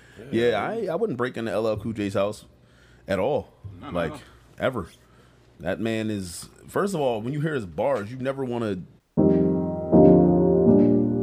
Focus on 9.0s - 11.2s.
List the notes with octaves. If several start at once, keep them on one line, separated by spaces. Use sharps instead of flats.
F2 D#3 G3 C4
D#2 D3 F3 C4 D#4
A#2 G3 D4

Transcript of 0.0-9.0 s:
Yeah, I I wouldn't break into LL Cool J's house at all. no, like no. ever. That man is first of all, when you hear his bars, you never want to